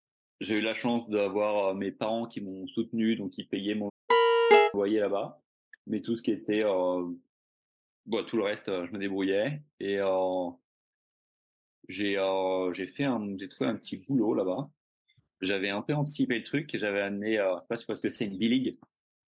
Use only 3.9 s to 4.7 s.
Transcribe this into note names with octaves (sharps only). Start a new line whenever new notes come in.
A#4 B5
G#4 E5